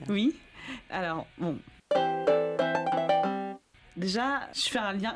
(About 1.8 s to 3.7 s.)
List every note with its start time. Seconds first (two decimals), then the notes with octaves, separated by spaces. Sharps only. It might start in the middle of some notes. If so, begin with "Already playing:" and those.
1.91 D5
1.95 E3 C4 G4 C5
2.27 E3 C4 A4 D5
2.59 E3 C4 C5 E5
2.75 A5
2.86 G5
2.92 E3 C4
2.97 E5
3.09 D5 G5
3.23 G3 C4